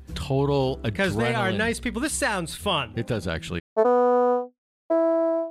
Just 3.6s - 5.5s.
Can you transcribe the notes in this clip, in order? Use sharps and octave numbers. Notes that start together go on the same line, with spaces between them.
A3
B3
E4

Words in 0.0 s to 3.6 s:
total adrenaline. because they are nice people. This sounds fun. It does actually.